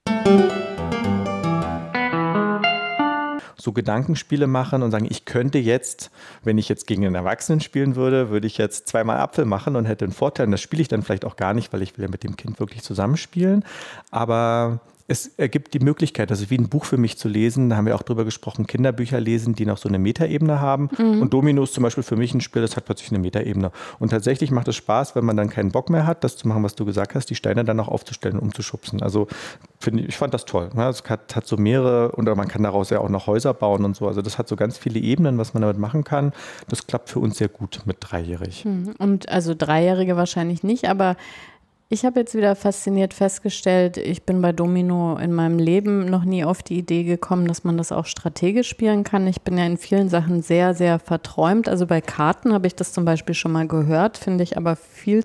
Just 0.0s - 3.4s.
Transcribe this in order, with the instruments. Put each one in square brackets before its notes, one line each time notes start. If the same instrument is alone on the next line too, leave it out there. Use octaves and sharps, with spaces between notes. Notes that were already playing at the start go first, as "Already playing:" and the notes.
[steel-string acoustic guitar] A3
G3
F#4
E5
E2
A#3
G2
D5
E3
E2
[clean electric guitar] B3
E3
G#3
F5
D4